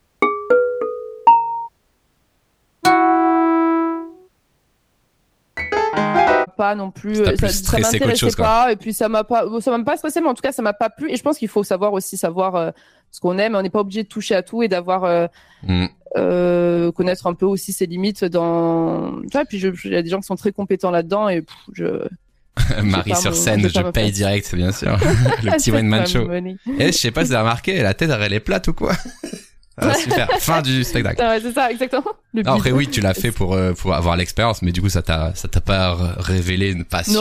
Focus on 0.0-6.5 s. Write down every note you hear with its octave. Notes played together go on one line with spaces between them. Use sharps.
G#4
B4
A4
A#5
E4 F#4
B6 C#7
G#4 A4
D#3 G#3
F4 G4 F5 G#5
D#4 F#4 G4 B4 C5 E5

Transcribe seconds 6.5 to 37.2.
pas non plus ça, ça m'intéressait pas. Et puis ça m'a pas ça m'a pas stressé mais en tout cas ça m'a pas plu. Et je pense qu'il faut savoir aussi savoir euh, ce qu'on aime. On n'est pas obligé de toucher à tout et d'avoir mm. connaître un peu aussi ses limites dans tu vois puis il y a des gens qui sont très compétents là-dedans et je Marie sur scène, je paye direct, bien sûr. le petit one man show. Et eh, je sais pas si vous avez remarqué, la tête elle est plate ou quoi? ah, super. Fin du spectacle. Ouais, c'est ça, exactement. après oui, tu l'as fait pour euh, pour avoir l'expérience, mais du coup ça t'a ça t'a pas révélé une passion.